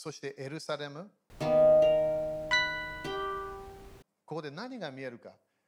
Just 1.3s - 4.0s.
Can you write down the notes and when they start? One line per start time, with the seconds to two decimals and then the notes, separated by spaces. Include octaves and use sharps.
1.40 D#3 A#3 B3
1.82 A#4
2.51 B5 F#6 B6
3.04 G4 G5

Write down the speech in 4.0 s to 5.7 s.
ここで何が見えるか。